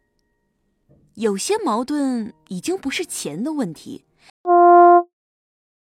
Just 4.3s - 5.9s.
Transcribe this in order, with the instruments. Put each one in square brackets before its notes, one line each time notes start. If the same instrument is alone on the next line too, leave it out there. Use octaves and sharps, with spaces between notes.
[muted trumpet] F4